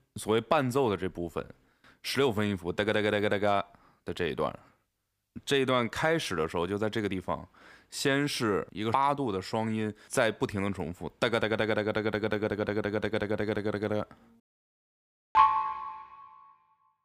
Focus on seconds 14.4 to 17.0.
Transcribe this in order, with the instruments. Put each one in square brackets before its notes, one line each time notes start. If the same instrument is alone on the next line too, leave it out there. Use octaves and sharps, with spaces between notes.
[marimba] A5 C6 C#6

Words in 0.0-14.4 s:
所谓伴奏的这部分，十六分音符哒嘎哒嘎哒嘎哒嘎的这一段。这一段开始的时候就在这个地方，先是一个八度的双音在不停的重复哒嘎哒嘎哒嘎哒嘎哒嘎哒嘎哒嘎哒嘎哒嘎哒嘎哒嘎哒嘎哒嘎哒嘎哒，